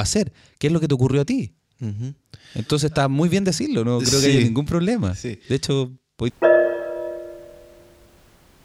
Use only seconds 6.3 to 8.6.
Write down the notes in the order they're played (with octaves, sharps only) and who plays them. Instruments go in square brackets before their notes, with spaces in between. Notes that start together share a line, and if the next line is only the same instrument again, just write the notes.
[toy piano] F4 A#4 B4 D5 D#5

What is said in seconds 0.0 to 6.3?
hacer. ¿Qué es lo que te ocurrió a ti? Entonces está muy bien decirlo, no creo que haya ningún problema. Sí. De hecho, hoy